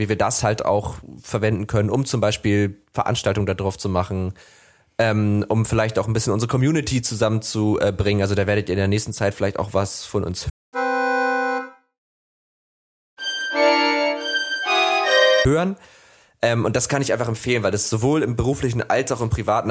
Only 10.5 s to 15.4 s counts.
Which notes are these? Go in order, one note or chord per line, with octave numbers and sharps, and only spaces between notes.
C4 B4
G6
D4 E4 A#4 D5 F6 C#7
G6
F4 G4 E5 F#5 G#5 D#6
C5 D5 D#5 G6 A#6